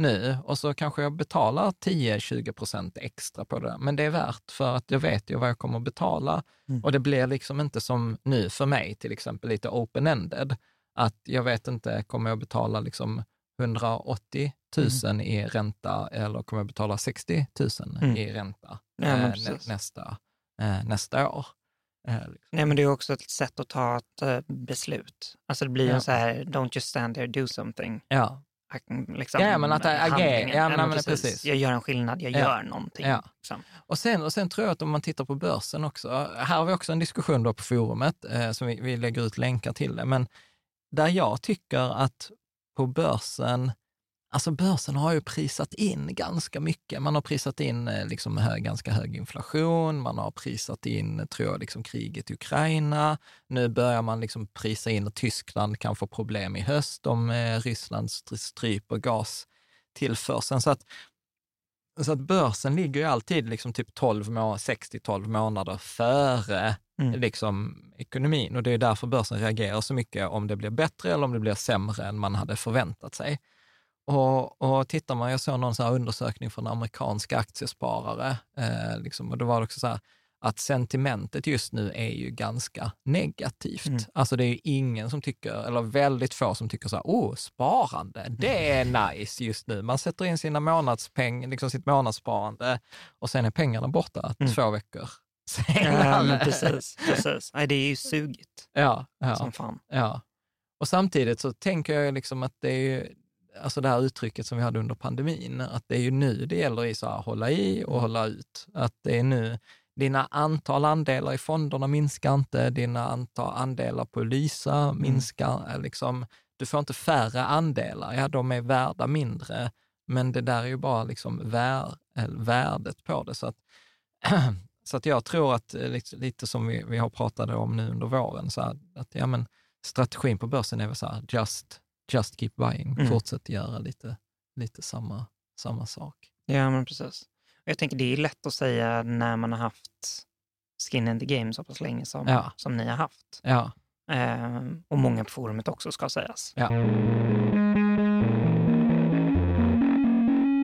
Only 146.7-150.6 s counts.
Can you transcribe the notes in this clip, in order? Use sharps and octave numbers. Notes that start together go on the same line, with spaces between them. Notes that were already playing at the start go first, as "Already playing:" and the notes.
Already playing: A#2
G#3
A#2
G#3
G#3
G#3
G#3
A#2
E3
A#3
E3
C#4
F2
A#3
C#4
A#3
C#4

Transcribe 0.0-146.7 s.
nu och så kanske jag betalar 10-20 procent extra på det. Men det är värt för att jag vet ju vad jag kommer att betala mm. och det blir liksom inte som nu för mig till exempel lite open-ended. Att jag vet inte, kommer jag betala liksom 180 000 mm. i ränta eller kommer jag betala 60 000 mm. i ränta ja, eh, nästa, eh, nästa år? Eh, liksom. Nej, men det är också ett sätt att ta ett uh, beslut. Alltså det blir ju ja. så här, don't just stand there, do something. Ja. Liksom, ja, men att agera. Ja, men, precis. precis. Jag gör en skillnad, jag ja. gör någonting. Ja. Liksom. Och, sen, och sen tror jag att om man tittar på börsen också, här har vi också en diskussion då på forumet, eh, som vi, vi lägger ut länkar till det, men där jag tycker att på börsen, Alltså börsen har ju prisat in ganska mycket. Man har prisat in eh, liksom hög, ganska hög inflation, man har prisat in, tror jag, liksom kriget i Ukraina. Nu börjar man liksom prisa in att Tyskland kan få problem i höst om eh, Ryssland stryper gastillförseln. Så att, så att börsen ligger ju alltid liksom typ 6-12 månader före mm. liksom, ekonomin. Och det är därför börsen reagerar så mycket om det blir bättre eller om det blir sämre än man hade förväntat sig. Och, och tittar man, jag såg någon så undersökning från amerikanska aktiesparare, eh, liksom, och då var det också så här, att sentimentet just nu är ju ganska negativt. Mm. Alltså det är ju ingen som tycker, eller väldigt få som tycker så här, oh, sparande, det är nice just nu. Man sätter in sina månadspeng, liksom sitt månadssparande och sen är pengarna borta mm. två veckor senare. Ja, precis, precis. Nej, det är ju sugigt ja, ja, som fan. Ja. Och samtidigt så tänker jag liksom att det är ju, alltså det här uttrycket som vi hade under pandemin, att det är ju nu det gäller i så här, hålla i och hålla ut. Att det är nu, dina antal andelar i fonderna minskar inte, dina antal andelar på Lysa mm. minskar. Mm. Liksom, du får inte färre andelar, ja de är värda mindre, men det där är ju bara liksom vär, värdet på det. Så att, så att jag tror att, eh, lite, lite som vi, vi har pratat om nu under våren, så här, att ja, men strategin på börsen är väl så här, just just keep buying, mm. fortsätt göra lite, lite samma, samma sak. Ja, men precis. Jag tänker det är lätt att säga när man har haft skin in the game så pass länge som, ja. som ni har haft. Ja. Eh, och många på forumet också ska sägas, ja.